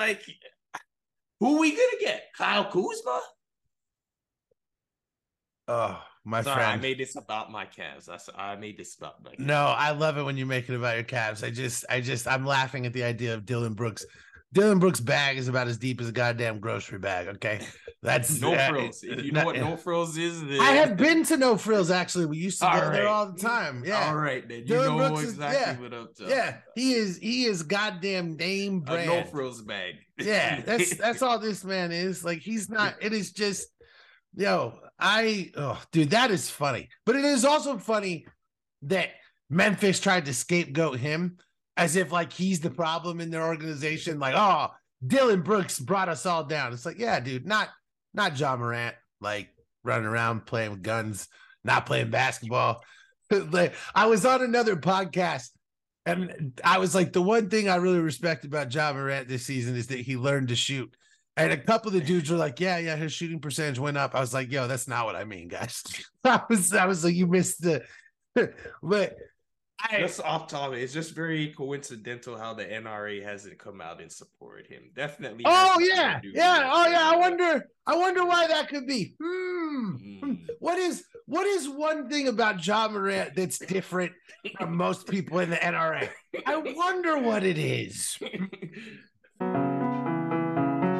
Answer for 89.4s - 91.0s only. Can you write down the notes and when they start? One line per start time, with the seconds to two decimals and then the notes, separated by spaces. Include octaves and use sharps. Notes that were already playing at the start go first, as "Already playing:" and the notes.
Already playing: F#3 B3
89.54 C#3
89.81 B3
90.06 E3
90.31 E3
90.57 C#3
90.82 F#3